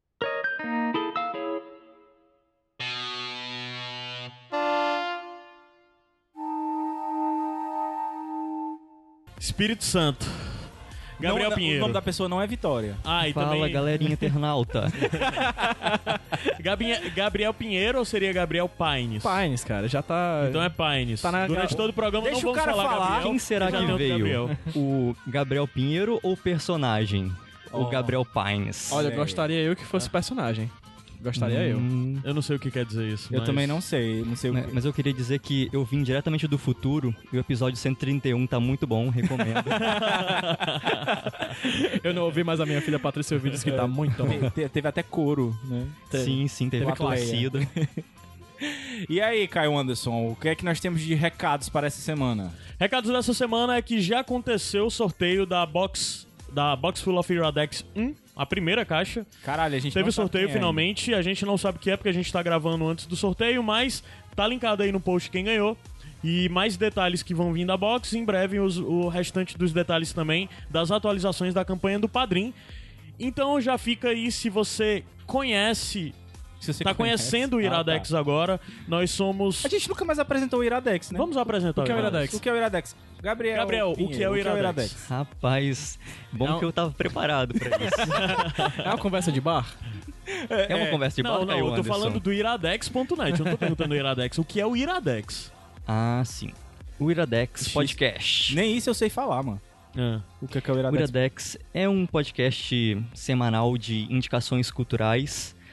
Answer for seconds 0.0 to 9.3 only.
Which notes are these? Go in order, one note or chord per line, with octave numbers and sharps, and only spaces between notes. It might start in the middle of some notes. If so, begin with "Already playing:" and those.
A#4 C#5 D#5
G6
A#3 D#4
E4 G#4 A4
F5 E6
E4 G#4 C#5
B2
D4 F4
D#4 G5 A5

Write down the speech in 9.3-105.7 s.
Espírito Santo. Gabriel Não, Pinheiro. O nome da pessoa não é Vitória. Ah, e Fala, também galerinha internauta. Gabi- Gabriel Pinheiro ou seria Gabriel Paines? Pines, cara, já tá. Então é Paines. Tá na- Durante todo o programa Deixa não o vamos cara falar falar. Gabriel. Quem será que veio? Gabriel. O Gabriel Pinheiro ou o personagem? Ó. O Gabriel Pines. Olha, aí. gostaria eu que fosse personagem. Gostaria eu. Hum, Eu não sei o que quer dizer isso. Eu mas- também não sei. Não sei o né, que. Mas eu queria dizer que eu vim diretamente do futuro e o episódio 131 tá muito bom, recomendo. Eu não ouvi, mas a minha filha Patrícia ouviu disse que tá muito bom. Te- te- teve até coro, né? sim, sim, teve Teve torcida. E aí, Caio Anderson, o que é que nós temos de recados para essa semana? Recados dessa semana é que já aconteceu o sorteio da box da Box Full of Iradex 1, a primeira caixa. Caralho, a gente Teve sorteio é. finalmente, a gente não sabe o que é porque a gente tá gravando antes do sorteio, mas tá linkado aí no post quem ganhou. E mais detalhes que vão vir da box, em breve os- o restante dos detalhes também das atualizações da campanha do Padrim. Então já fica aí se você conhece, Se você tá conhece. conhecendo o Iradex Ah, tá. agora, nós somos A gente nunca mais apresentou o Iradex, né? Vamos apresentar O que é o Iradex? O que é o Iradex? Gabriel, Gabriel, o Pinheiro, que é o Iradex? Rapaz, bom Não. que eu tava preparado pra isso. É uma conversa de bar? É uma conversa de Não, bar, não, Caio eu tô Anderson? falando do iradex.net, eu não tô perguntando do Iradex. O que é o Iradex? Ah, sim. O Iradex X. Podcast. Nem isso eu sei falar, mano. Ah. O que é, que é o O Iradex? Iradex é um podcast semanal de indicações culturais,